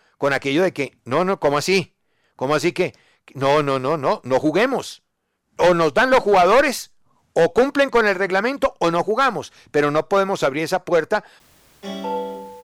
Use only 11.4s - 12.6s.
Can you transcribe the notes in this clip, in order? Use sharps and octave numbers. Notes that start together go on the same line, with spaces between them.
G3 C#4 E4
B4 A5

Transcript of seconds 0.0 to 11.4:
con aquello de que, no, no, ¿cómo así? ¿Cómo así que, no, no, no, no, no juguemos? O nos dan los jugadores o cumplen con el reglamento o no jugamos, pero no podemos abrir esa puerta